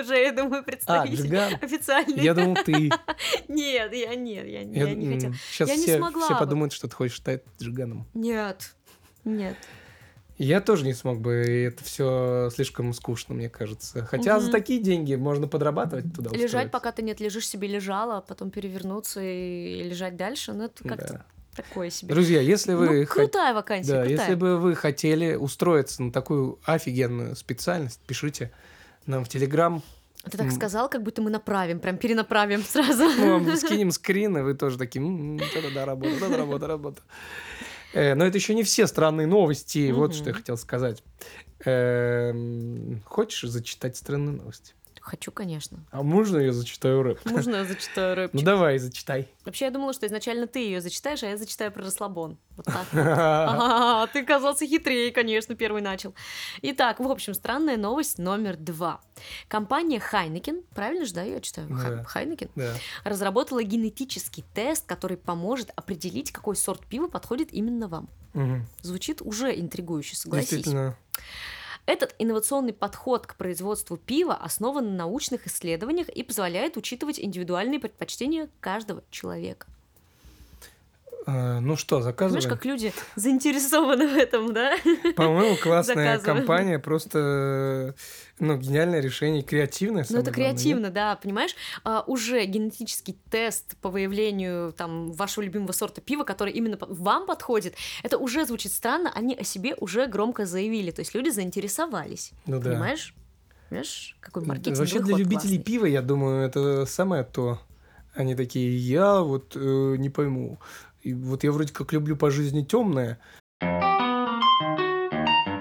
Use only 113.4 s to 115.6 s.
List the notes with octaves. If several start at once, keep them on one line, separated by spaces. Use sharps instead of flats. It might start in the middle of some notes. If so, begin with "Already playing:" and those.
F2
G4
B3
A#3
C6
D#3
F#4
D#2
A#5
G2